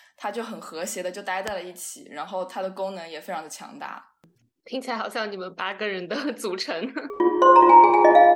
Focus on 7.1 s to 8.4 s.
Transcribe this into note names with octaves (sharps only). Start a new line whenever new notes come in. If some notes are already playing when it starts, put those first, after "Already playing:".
Already playing: G#4
F4
C5 C6
A#5
F4
G#5
G#4 G#5
G#5
F4 D#5
F5